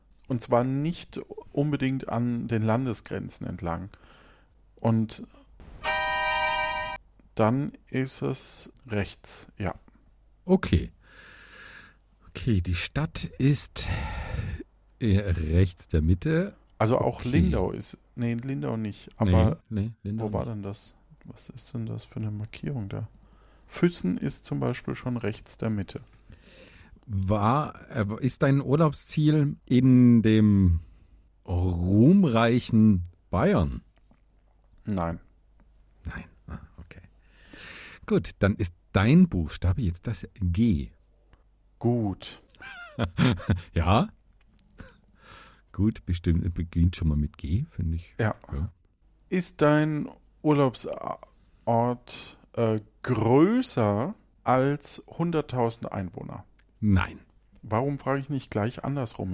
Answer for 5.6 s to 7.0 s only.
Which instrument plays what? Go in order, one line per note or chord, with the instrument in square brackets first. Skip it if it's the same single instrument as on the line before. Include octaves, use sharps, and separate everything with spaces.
[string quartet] D#5 G5 A#5 B5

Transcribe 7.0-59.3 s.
dann ist es rechts, ja. Okay. Okay, die Stadt ist äh, rechts der Mitte. Also auch Okay. Lindau ist. Nee, Lindau nicht. Aber nee, nee, Lindau wo war nicht. denn das? Was ist denn das für eine Markierung da? Füssen ist zum Beispiel schon rechts der Mitte. War, äh, ist dein Urlaubsziel in dem ruhmreichen Bayern? Nein. Nein. Ah, okay. Gut, dann ist dein Buchstabe jetzt das G. Gut. Ja? Gut, bestimmt beginnt schon mal mit G, finde ich. Ja. Ja. Ist dein Urlaubsort äh, größer als 100.000 Einwohner? Nein. Warum frage ich nicht gleich andersrum,